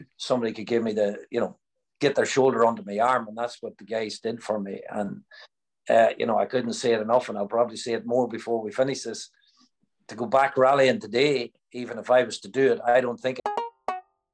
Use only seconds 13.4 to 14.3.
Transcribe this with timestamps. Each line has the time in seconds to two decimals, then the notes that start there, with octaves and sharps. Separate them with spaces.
13.46 G#4
13.57 A#4
13.88 F#4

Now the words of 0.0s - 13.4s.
somebody could give me the you know get their shoulder onto my arm. And that's what the guys did for me. And uh, you know I couldn't say it enough and I'll probably say it more before we finish this to go back rallying today, even if I was to do it, I don't think